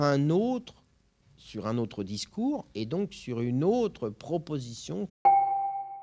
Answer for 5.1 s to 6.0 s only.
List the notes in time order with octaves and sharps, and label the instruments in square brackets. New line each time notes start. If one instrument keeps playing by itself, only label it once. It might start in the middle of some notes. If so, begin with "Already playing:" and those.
[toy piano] G5